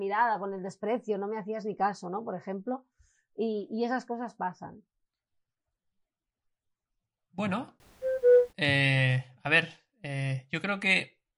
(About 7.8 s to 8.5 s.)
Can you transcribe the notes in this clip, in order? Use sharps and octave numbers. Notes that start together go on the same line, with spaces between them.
C5
B4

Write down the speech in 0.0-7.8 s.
mirada, con el desprecio, no me hacías ni caso, ¿no? Por ejemplo, y, y esas cosas pasan. Bueno,